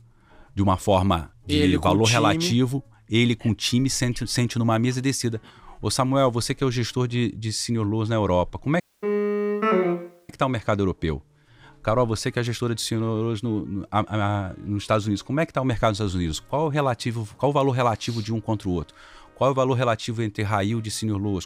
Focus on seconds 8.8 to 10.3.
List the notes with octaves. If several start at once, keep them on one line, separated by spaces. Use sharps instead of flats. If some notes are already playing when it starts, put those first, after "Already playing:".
G#3
A3
F#3
F3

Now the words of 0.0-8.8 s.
de uma forma de ele valor relativo, ele com o time sente, sente numa mesa e decida. Ô Samuel, você que é o gestor de, de senior loans na Europa, como é